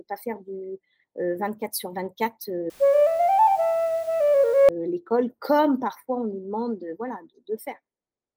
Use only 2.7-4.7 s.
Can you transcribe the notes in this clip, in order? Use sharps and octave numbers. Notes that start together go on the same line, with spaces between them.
C#5
D5
E5
F5
G5
A5
G5
E5
E5
D5
C#5
A#4
C#5